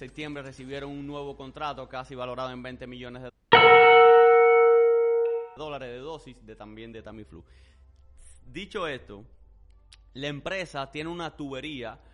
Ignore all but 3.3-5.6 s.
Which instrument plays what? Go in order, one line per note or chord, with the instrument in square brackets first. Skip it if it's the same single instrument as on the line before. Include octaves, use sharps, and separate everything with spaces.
[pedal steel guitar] A#4 F#5 E6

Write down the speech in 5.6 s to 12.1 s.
dólares de dosis de también de Tamiflu. Dicho esto, la empresa tiene una tubería